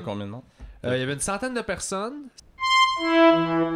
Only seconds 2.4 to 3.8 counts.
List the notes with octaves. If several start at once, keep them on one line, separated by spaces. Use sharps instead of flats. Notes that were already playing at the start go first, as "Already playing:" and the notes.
C6
E4
E3